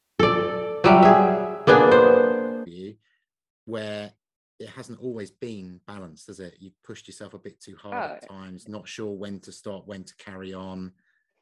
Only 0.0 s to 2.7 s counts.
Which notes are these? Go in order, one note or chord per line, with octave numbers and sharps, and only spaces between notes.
A4 D5
F#3 G3 E5
G#4 E5
A#3 B3 D4 G#4
C5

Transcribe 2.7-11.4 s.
you where it hasn't always been balanced, has it? You've pushed yourself a bit too hard at Oh. times, not sure when to stop, when to carry on.